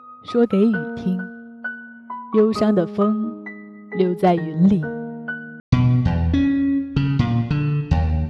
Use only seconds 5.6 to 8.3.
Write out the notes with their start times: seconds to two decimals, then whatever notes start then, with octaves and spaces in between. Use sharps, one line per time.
5.72 B2
6.05 E2
6.33 C#4
6.96 C#3
7.19 A#2
7.51 D3
7.91 D#2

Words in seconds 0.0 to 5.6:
说给雨听；忧伤的风，留在云里。